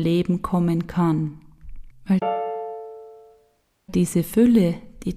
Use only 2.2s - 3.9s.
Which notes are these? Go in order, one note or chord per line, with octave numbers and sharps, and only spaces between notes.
A4 D5 F5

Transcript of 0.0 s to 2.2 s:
Leben kommen kann. Weil